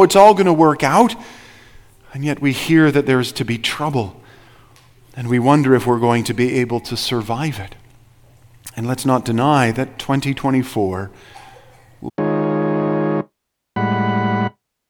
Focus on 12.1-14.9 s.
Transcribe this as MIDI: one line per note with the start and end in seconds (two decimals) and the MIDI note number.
12.18 13.21 51
12.18 13.21 56
12.18 13.21 63
12.18 13.21 65
12.18 13.21 68
12.18 13.21 73
13.76 14.47 45
13.76 14.47 55
13.76 14.47 56
13.76 14.47 78
13.76 14.47 83